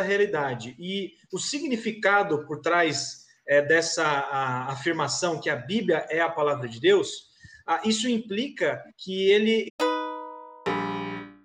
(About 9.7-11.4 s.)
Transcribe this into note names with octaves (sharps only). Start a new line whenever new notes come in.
D#4 B4
A#1 G3